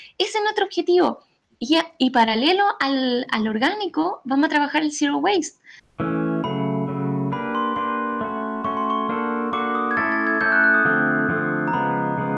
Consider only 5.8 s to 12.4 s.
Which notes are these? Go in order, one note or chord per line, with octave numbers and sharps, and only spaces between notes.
E3 A3 C#4
C#3 F#3 A3 B5
C#3 F#3 A3
A#3 D4 G4 B4 B5
C6
A#3 D4 G4 B4 C6
A3 C#4 F#4
A3 C#4 F#4 C#6
C6
C#6
A#3 D4 F#4 A4
A#3 D4 F#4 A4 D6
D#6
G#6
A3 C#4 E4 A4 A6
A6
G#6
A3 C#4 E4 A4 G6
F#6
F#6
D#6
D3 F3 A3 C4
D3 F3 A3 C4
A#5
C#3 F3 G#3 B3 B5
C#3 F3 G#3 B3